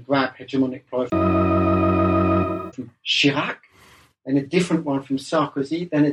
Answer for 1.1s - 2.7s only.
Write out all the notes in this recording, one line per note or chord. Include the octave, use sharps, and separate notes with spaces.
F#2 E4 D#5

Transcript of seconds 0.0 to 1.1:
grab hegemonic pride